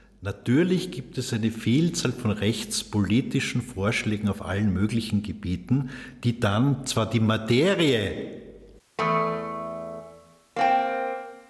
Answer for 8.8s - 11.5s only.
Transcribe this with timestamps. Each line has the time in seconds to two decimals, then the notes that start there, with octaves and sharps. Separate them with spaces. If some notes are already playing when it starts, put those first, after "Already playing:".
8.99 E2 A3
10.56 A#3 C4 G5